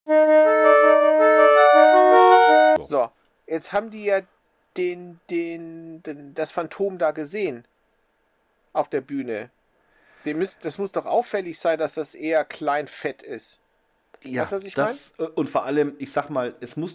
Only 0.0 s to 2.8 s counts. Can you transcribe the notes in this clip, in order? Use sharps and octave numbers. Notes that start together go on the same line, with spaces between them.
D#4
D#4
A4
D5
D#4
D#4
A4
D5
F#5
D#4
F#4
A#4
F#5
D#4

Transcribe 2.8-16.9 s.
Ja. So, jetzt haben die ja den, den, den, das Phantom da gesehen. Auf der Bühne. Dem müsst, das muss doch auffällig sein, dass das eher klein fett ist. Ja, Weißt du, was ich das, äh, und vor allem, ich sag mal, es muss